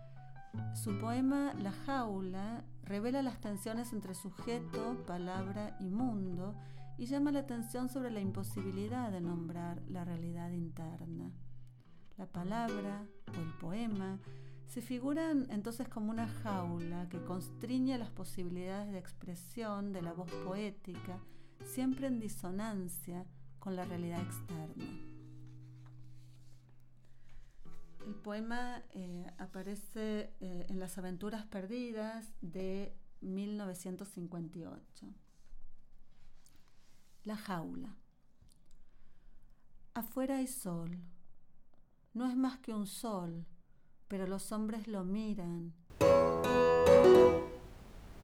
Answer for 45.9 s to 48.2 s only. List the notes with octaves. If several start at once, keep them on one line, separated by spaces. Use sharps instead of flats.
E2 C#5
B3
E2 C#5
F#4
E4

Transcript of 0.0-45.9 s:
Su poema La jaula revela las tensiones entre sujeto, palabra y mundo y llama la atención sobre la imposibilidad de nombrar la realidad interna. La palabra o el poema se figuran entonces como una jaula que constriñe las posibilidades de expresión de la voz poética siempre en disonancia con la realidad externa. El poema eh, aparece eh, en Las Aventuras Perdidas de 1958. La jaula. Afuera hay sol. No es más que un sol, pero los hombres lo miran